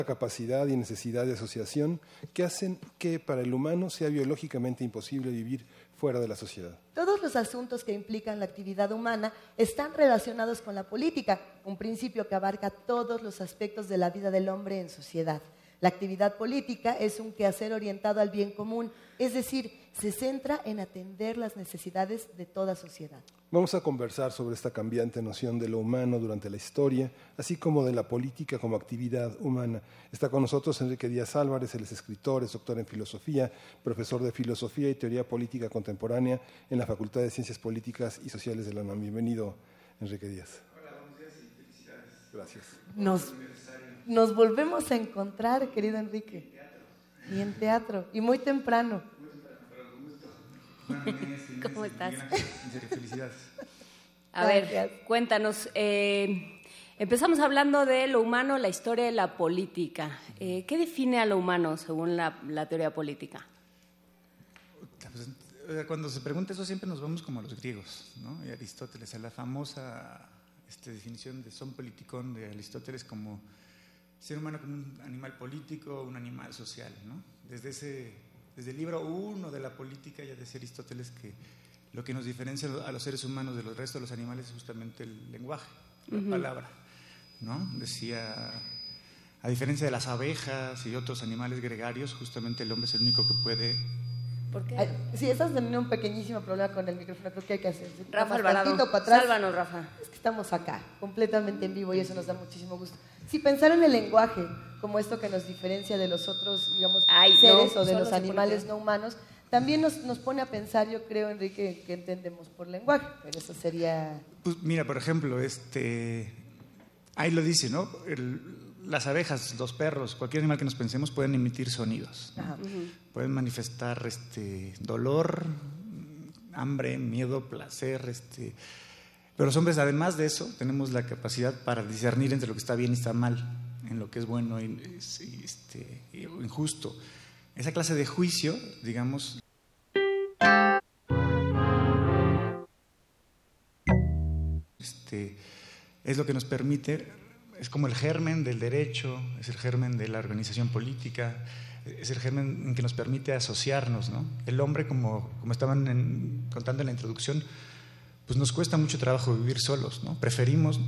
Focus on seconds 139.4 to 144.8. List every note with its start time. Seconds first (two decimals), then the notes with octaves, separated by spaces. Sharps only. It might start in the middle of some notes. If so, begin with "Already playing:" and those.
139.96 G4
140.41 G#3 G4 A4 C5 F5
141.10 F2 A#2 C#3 B4
141.54 A2 A#3 C4 G#4
142.01 F3 G4
143.87 D#2 B2 F#3 B6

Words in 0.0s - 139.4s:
capacidad y necesidad de asociación que hacen que para el humano sea biológicamente imposible vivir fuera de la. Todos los asuntos que implican la actividad humana están relacionados con la política, un principio que abarca todos los aspectos de la vida del hombre en sociedad. La actividad política es un quehacer orientado al bien común, es decir, se centra en atender las necesidades de toda sociedad. Vamos a conversar sobre esta cambiante noción de lo humano durante la historia, así como de la política como actividad humana. Está con nosotros Enrique Díaz Álvarez, él es escritor, es doctor en filosofía, profesor de filosofía y teoría política contemporánea en la Facultad de Ciencias Políticas y Sociales de la UNAM. Bienvenido, Enrique Díaz. Hola, buenos días y felicidades. Gracias. Nos, nos volvemos a encontrar, querido Enrique. Y en teatro, y muy temprano. ¿Cómo estás? Felicidades. A ver, cuéntanos. eh, empezamos hablando de lo humano, la historia de la política. Eh, ¿Qué define a lo humano según la, la teoría política? Pues, cuando se pregunta eso siempre nos vamos como a los griegos, ¿no? Y Aristóteles, a la famosa este, definición de son politicón de Aristóteles como ser humano como un animal político, un animal social, ¿no? Desde, ese, desde el libro uno de la política ya decía Aristóteles que lo que nos diferencia a los seres humanos de los restos de los animales es justamente el lenguaje, la palabra, ¿no? Decía, a diferencia de las abejas y otros animales gregarios, justamente el hombre es el único que puede ¿Por qué? Ay, Sí, estás teniendo un pequeñísimo problema con el micrófono, creo que hay que hacer. Rafa Alvarado, para atrás. sálvanos, Rafa. Es que estamos acá, completamente en vivo y eso nos da muchísimo gusto. Si pensar en el lenguaje como esto que nos diferencia de los otros, digamos, Ay, seres no, o de los animales no humanos, también nos, nos pone a pensar, yo creo, Enrique, que entendemos por lenguaje, pero eso sería... Pues mira, por ejemplo, este, ahí lo dice, ¿no? El- las abejas, los perros, cualquier animal que nos pensemos pueden emitir sonidos, pueden manifestar este, dolor, hambre, miedo, placer, este. Pero los hombres, además de eso, tenemos la capacidad para discernir entre lo que está bien y está mal, en lo que es bueno y, y, este, y injusto. Esa clase de juicio, digamos,